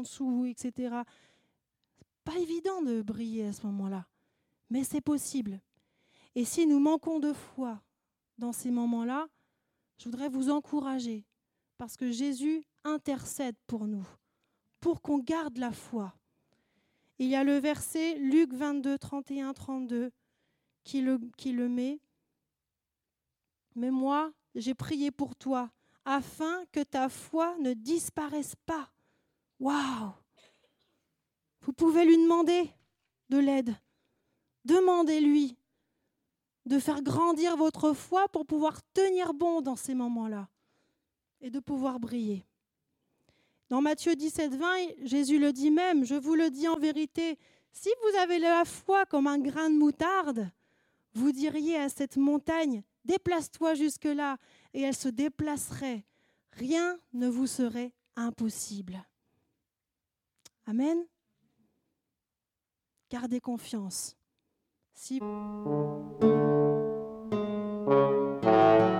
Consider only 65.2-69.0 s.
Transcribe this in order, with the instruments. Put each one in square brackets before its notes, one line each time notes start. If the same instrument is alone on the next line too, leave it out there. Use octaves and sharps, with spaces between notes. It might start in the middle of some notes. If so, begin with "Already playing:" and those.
Already playing: [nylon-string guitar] G#3
[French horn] D3
[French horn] D3 [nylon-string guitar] A3
[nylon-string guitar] G#3
[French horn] C#3
[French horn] A2 [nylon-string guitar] F#3
[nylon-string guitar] E3
F#3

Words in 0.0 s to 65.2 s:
dessous, etc. Pas évident de briller à ce moment-là, mais c'est possible. Et si nous manquons de foi, dans ces moments-là, je voudrais vous encourager parce que Jésus intercède pour nous, pour qu'on garde la foi. Il y a le verset Luc 22, 31, 32 qui le, qui le met. Mais moi, j'ai prié pour toi afin que ta foi ne disparaisse pas. Waouh Vous pouvez lui demander de l'aide. Demandez-lui de faire grandir votre foi pour pouvoir tenir bon dans ces moments-là et de pouvoir briller. Dans Matthieu 17, 20, Jésus le dit même, je vous le dis en vérité, si vous avez la foi comme un grain de moutarde, vous diriez à cette montagne, déplace-toi jusque-là, et elle se déplacerait. Rien ne vous serait impossible. Amen. Gardez confiance. Si